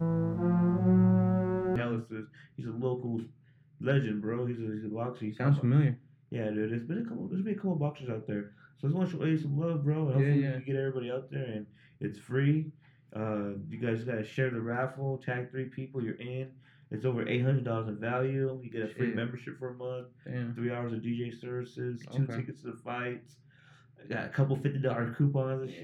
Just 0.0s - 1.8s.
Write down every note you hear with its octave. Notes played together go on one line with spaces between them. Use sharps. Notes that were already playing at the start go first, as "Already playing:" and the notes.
Already playing: A2 E3
F3
F#3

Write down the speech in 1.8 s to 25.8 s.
Dallas is. He's a local legend, bro. He's a, he's a boxer. He's Sounds familiar. Yeah, dude. There's been a couple. There's been a couple boxers out there. So I just want to show you some love, bro. And Yeah, hopefully yeah. we can get everybody out there, and it's free. Uh, you guys gotta share the raffle. Tag three people. You're in. It's over eight hundred dollars in value. You get a free Shit. membership for a month. Damn. Three hours of DJ services. Two Okay. tickets to the fights. I got a couple fifty dollar coupons and shit.